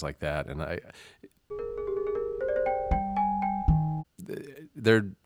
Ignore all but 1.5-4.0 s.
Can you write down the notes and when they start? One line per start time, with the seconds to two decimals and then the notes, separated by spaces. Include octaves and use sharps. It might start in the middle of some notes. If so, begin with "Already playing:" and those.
Already playing: G#4
1.59 A#4
1.78 G#4
1.87 G4
1.97 G#4
2.07 G#4
2.15 A#4
2.41 C5
2.48 D5
2.56 C5
2.66 G5
2.91 G3 G5
3.17 G#5
3.42 G5
3.68 D#3